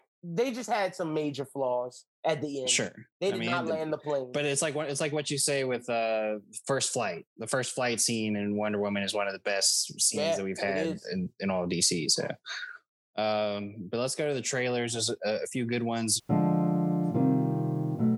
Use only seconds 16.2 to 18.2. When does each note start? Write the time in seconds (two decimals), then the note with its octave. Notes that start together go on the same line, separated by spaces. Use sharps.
16.29 D3 F3 G#3
17.14 C3 D#3 G3 C4 F4
17.99 B2 F#3 A3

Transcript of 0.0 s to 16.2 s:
they just had some major flaws at the end. Sure, they did I mean, not land the plane. But it's like what it's like what you say with uh, first flight. The first flight scene in Wonder Woman is one of the best scenes yeah, that we've had in, in all DC. So, um, but let's go to the trailers. There's a, a few good ones.